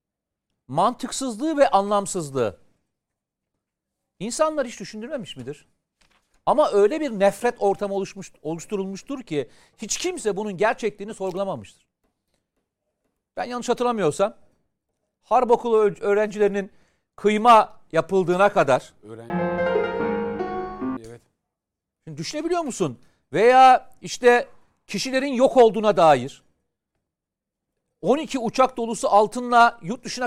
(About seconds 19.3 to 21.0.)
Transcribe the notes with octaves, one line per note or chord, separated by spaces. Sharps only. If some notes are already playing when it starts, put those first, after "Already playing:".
Already playing: F#2 F3
C5
C5
A#4
G#4
A#4
G#2 D#3
F#4
C3